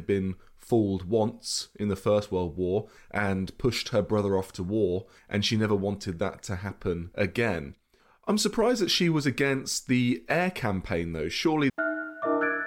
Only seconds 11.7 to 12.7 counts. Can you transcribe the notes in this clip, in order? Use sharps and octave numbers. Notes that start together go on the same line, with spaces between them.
D#4 E5 F6 F#6
D4 E4 A#4 D#5 E5 D6
E6 F#6 G#6 A6 D7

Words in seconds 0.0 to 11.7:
been fooled once in the First World War and pushed her brother off to war, and she never wanted that to happen again. I'm surprised that she was against the air campaign, though. Surely